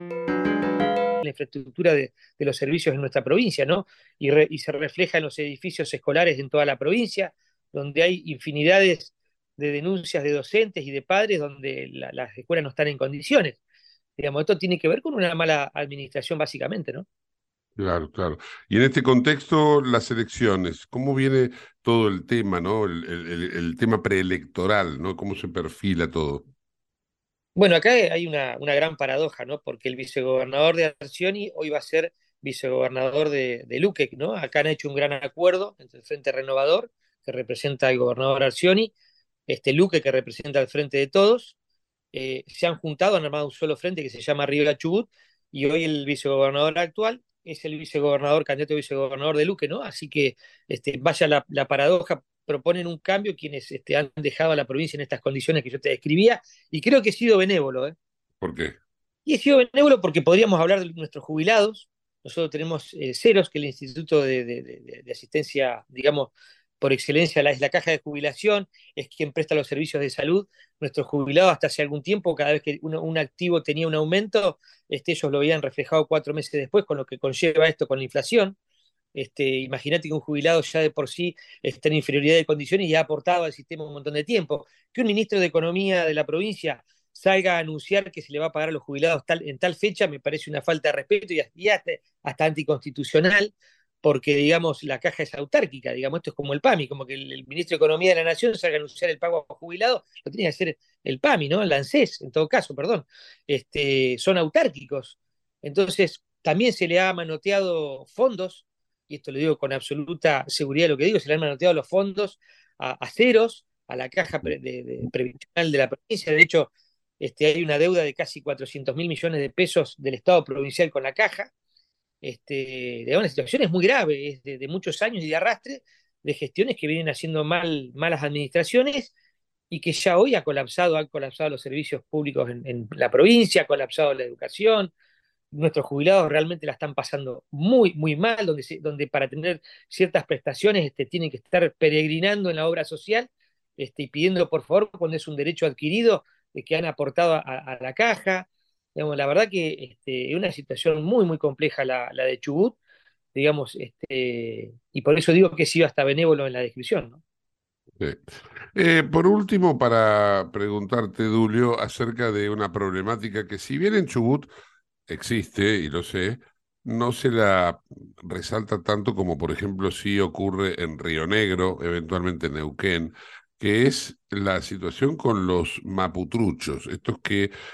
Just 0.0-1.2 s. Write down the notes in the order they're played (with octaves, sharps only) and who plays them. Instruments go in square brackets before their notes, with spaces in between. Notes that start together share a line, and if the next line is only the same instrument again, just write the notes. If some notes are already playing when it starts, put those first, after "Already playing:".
Already playing: [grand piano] F3
[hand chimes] B4
[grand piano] F#3 [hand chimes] D4
[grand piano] G#3 [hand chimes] D4
[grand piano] F#3 [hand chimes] B4
[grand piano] G#3 [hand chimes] F5
[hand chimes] B4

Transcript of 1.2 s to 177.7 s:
la infraestructura de, los servicios en nuestra provincia, ¿no? Y, se refleja en los edificios escolares en toda la provincia, donde hay infinidades de denuncias de docentes y de padres donde las escuelas no están en condiciones. Digamos, esto tiene que ver con una mala administración básicamente, ¿no? Claro, claro. Y en este contexto, las elecciones, ¿cómo viene todo el tema, ¿no? El, tema preelectoral, ¿no? ¿Cómo se perfila todo? Bueno, acá hay una, una, gran paradoja, ¿no? Porque el vicegobernador de Arcioni hoy va a ser vicegobernador de, de Luque, ¿no? Acá han hecho un gran acuerdo entre el Frente Renovador, que representa al gobernador Arcioni, este Luque, que representa al Frente de Todos, eh, se han juntado, han armado un solo frente que se llama Río Chubut, y hoy el vicegobernador actual es el vicegobernador, candidato a vicegobernador de Luque, ¿no? Así que este, vaya la, paradoja, proponen un cambio quienes este, han dejado a la provincia en estas condiciones que yo te describía, y creo que he sido benévolo, ¿eh? ¿Por qué? Y he sido benévolo porque podríamos hablar de nuestros jubilados, nosotros tenemos eh, ceros, que el Instituto de, Asistencia, digamos, por excelencia la, es la caja de jubilación, es quien presta los servicios de salud. Nuestros jubilados hasta hace algún tiempo, cada vez que un activo tenía un aumento, este, ellos lo veían reflejado cuatro meses después, con lo que conlleva esto con la inflación. Este, imagínate que un jubilado ya de por sí está en inferioridad de condiciones y ha aportado al sistema un montón de tiempo. Que un ministro de Economía de la provincia salga a anunciar que se le va a pagar a los jubilados tal, en tal fecha me parece una falta de respeto y hasta anticonstitucional porque, digamos, la caja es autárquica, digamos, esto es como el PAMI, como que el, ministro de Economía de la Nación salga a anunciar el pago a jubilados, lo tiene que hacer el PAMI, ¿no? El ANSES, en todo caso, perdón. Este, son autárquicos. Entonces, también se le ha manoteado fondos, y esto lo digo con absoluta seguridad lo que digo, se le han manoteado los fondos a, ceros, a la caja previsional de la provincia. De hecho, este, hay una deuda de casi 400 mil millones de pesos del Estado provincial con la caja este, de una situación es muy grave, es de, muchos años y de arrastre de gestiones que vienen haciendo mal, malas administraciones y que ya hoy ha colapsado, han colapsado los servicios públicos en, la provincia, ha colapsado la educación, nuestros jubilados realmente la están pasando muy, muy mal, donde, donde para tener ciertas prestaciones este, tienen que estar peregrinando en la obra social este, y pidiendo por favor cuando es un derecho adquirido de que han aportado a la caja, la verdad que este, es una situación muy, muy compleja la, de Chubut, digamos, este, y por eso digo que he sido hasta benévolo en la descripción. ¿no? Eh, por último, para preguntarte, Dulio, acerca de una problemática que si bien en Chubut existe, y lo sé, no se la resalta tanto como, por ejemplo, si ocurre en Río Negro, eventualmente en Neuquén, que es la situación con los maputruchos, estos que